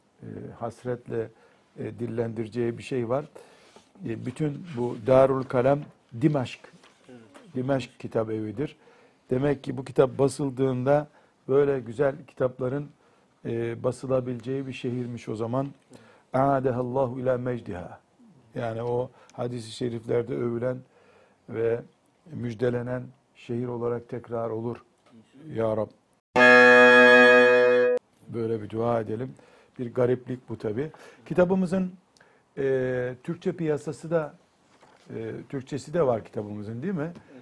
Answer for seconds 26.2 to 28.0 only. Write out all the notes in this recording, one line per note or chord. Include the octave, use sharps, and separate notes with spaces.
B2 B3 D#5 G#6